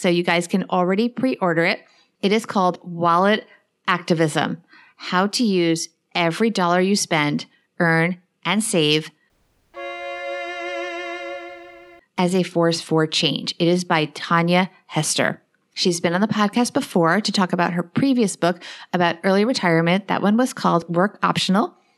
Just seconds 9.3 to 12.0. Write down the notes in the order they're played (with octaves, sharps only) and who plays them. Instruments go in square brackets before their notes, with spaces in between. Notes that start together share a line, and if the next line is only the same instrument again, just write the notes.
[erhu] F4 [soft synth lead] C#5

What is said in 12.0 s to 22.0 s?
as a force for change. It is by Tanja Hester. She's been on the podcast before to talk about her previous book about early retirement. That one was called Work Optional.